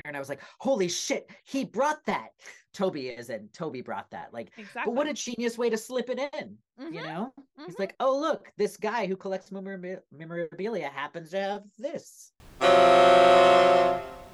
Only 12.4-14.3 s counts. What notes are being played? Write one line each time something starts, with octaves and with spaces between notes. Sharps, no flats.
C3 F3 F#3